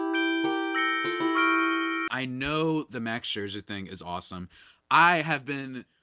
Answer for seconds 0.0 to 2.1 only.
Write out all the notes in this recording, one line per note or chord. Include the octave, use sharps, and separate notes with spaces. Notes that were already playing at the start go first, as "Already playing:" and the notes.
Already playing: E4 G4
G6 D7 G7
G4 A#4
E6 A#6 C#7 G7
F4 A4
E4 G4
C#6 F6 A#6 D7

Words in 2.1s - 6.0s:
I know the Max Scherzer thing is awesome. I have been